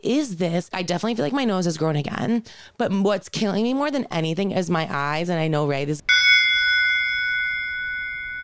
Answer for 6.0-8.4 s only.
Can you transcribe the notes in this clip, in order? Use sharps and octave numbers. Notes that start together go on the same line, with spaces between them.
F#6 C7 C#7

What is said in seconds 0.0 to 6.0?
is this? I definitely feel like my nose has grown again. But what's killing me more than anything is my eyes. And I know, Ray, this